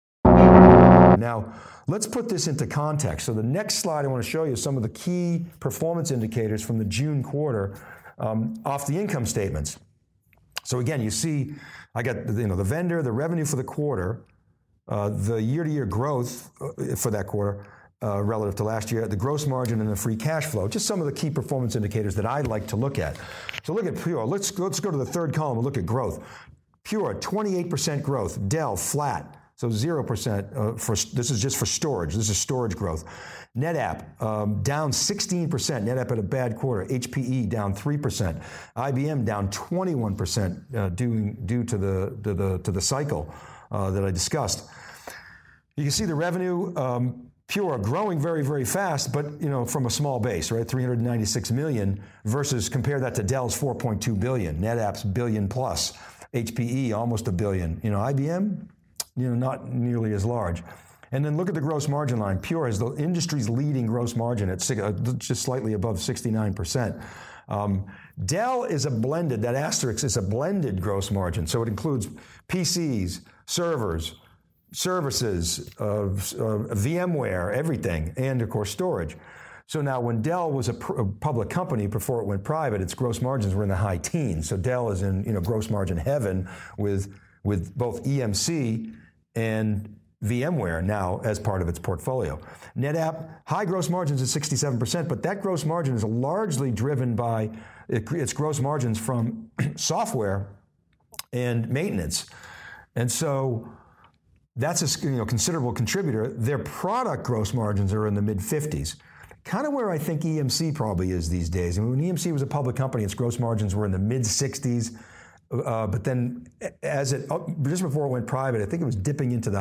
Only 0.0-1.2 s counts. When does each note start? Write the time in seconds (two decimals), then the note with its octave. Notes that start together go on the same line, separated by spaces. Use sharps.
0.25 B1 F2
0.40 F#3
0.54 B1
0.68 B1
0.82 F#3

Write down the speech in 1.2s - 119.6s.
Now, let's put this into context. So the next slide I want to show you some of the key performance indicators from the June quarter um, off the income statements. So again, you see, I got you know the vendor, the revenue for the quarter, the year-to-year growth uh, for that quarter uh, relative to last year, the gross margin and the free cash flow, just some of the key performance indicators that I like to look at. So look at Pure. Let's, let's go to the third column and look at growth. Pure, 28% growth. Dell, flat. So 0% uh, for, this is just for storage. This is storage growth. NetApp, um, down 16%. NetApp had a bad quarter. HPE down 3%. IBM down 21% uh, due, due to the, to the, to the cycle uh, that I discussed. You can see the revenue, um, Pure, growing very, very fast, but you know from a small base, right? 396 million versus compare that to Dell's 4.2 billion, NetApp's billion plus, HPE almost a billion. You know, IBM, you know, not nearly as large. And then look at the gross margin line. Pure has the industry's leading gross margin at uh, just slightly above 69%. Um, Dell is a blended, that asterisk is a blended gross margin. So it includes PCs, servers, services, uh, uh, VMware, everything, and of course storage. So now when Dell was a, pr- a, public company before it went private, its gross margins were in the high teens. So Dell is in, you know, gross margin heaven with, with both EMC and VMware now as part of its portfolio. NetApp, high gross margins at 67%, but that gross margin is largely driven by its gross margins from software and maintenance. And so that's a you know, considerable contributor. Their product gross margins are in the mid 50s. Kind of where I think EMC probably is these days. I mean, when EMC was a public company, its gross margins were in the mid 60s. Uh, but then, as it oh, just before it went private, I think it was dipping into the